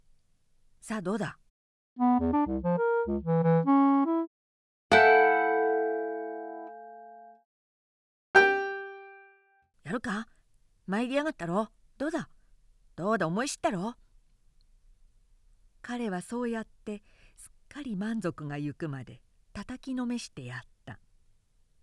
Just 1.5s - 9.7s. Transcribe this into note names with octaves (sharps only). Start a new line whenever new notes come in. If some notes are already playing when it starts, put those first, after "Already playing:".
B3
E2
D4
C2
F3
A#4
C#2
E3
E3
C#4
E4
A3 E4 A4 F5 F#5 G#5 G6
G4 G5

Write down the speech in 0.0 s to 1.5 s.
「さあどうだ？